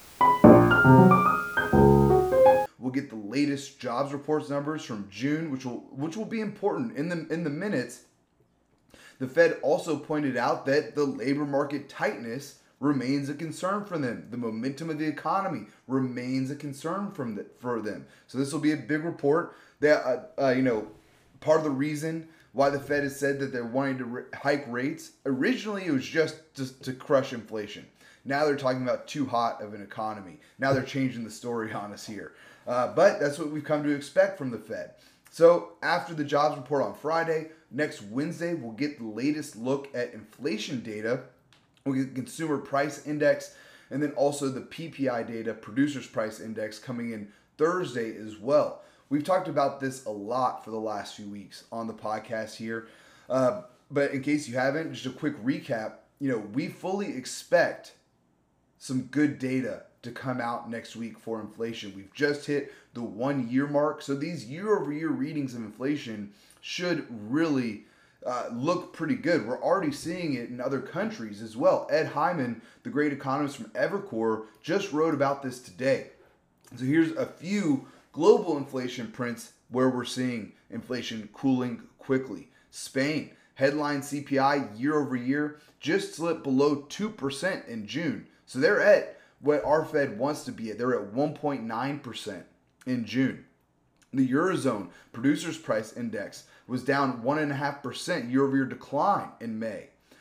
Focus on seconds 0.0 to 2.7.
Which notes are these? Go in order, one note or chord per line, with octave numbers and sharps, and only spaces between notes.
B5
A#1
F6
C3
F#3
D6
D#6
G6
C#2
F#4
C5
G#5